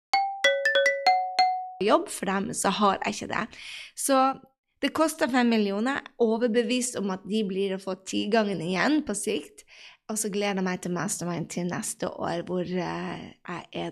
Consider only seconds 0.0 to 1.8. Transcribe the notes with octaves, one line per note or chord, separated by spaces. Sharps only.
G5
C#5 B6
A6
C#5
B6
F#5
F#5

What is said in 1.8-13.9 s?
jobb for dem, så har jeg ikke det. Så det koster fem millioner. Overbevist om at de blir å få tigangen igjen på sikt. Og så gleder jeg meg til Mastermind til neste år, hvor eh, jeg er